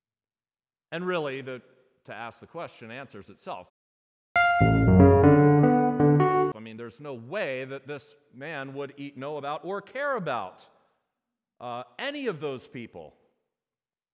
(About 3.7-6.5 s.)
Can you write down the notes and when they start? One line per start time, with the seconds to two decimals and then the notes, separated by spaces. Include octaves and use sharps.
4.36 F5
4.61 A1
4.87 F#2
4.99 C#3
5.23 D3
5.63 B3
6.00 D3
6.20 F#4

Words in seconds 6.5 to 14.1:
I mean, there's no way that this man would eat, know about or care about uh, any of those people.